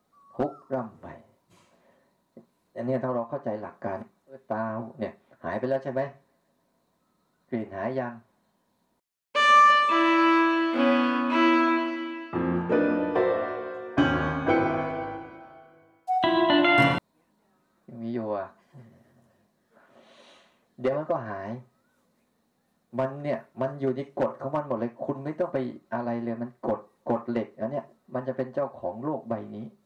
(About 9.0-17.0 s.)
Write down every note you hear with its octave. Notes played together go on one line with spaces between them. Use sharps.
D5
E4
B3 C#4
E4
F2 A#2 F3
F#3 A#3 D4 D#4 B4 D5
F#4 A#4 C5 D5 E5 F#5
G#1 D#2 C#4 G6 F#7
G#1 E4 B4 G5 C#7
F#5
E4 F4
D4
F5
F2 A2 C#3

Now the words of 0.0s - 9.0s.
ทุกร่ำไปอันนี้ถ้าเราเข้าใจหลักการตาเนี่ย หายไปแล้วใช่ไหมกลิ่นหายยัง